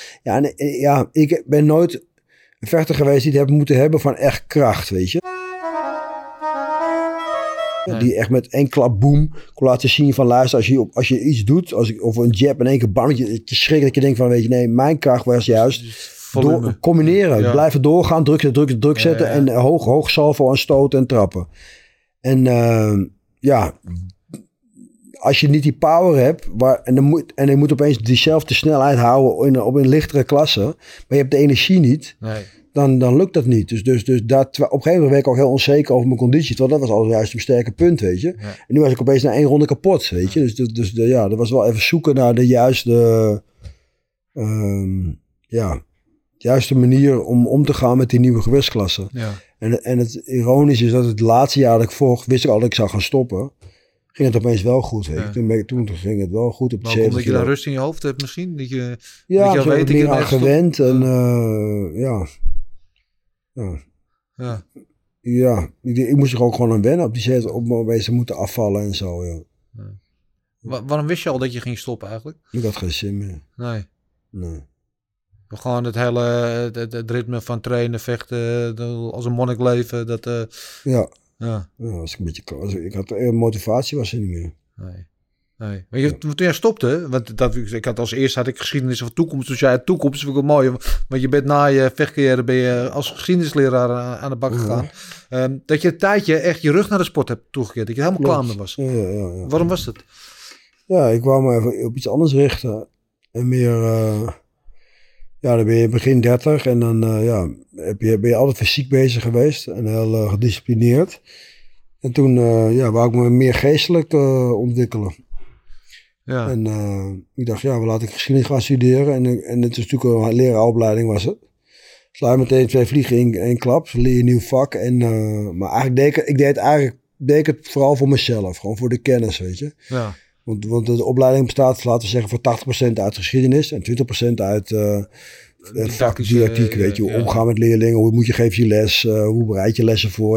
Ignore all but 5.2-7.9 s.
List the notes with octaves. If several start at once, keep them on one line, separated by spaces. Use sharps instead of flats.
F#4
E4
D#4
C#4
D#4
D#4
C#4
D#4
E4
E5
D#5
C#5
D#5
E5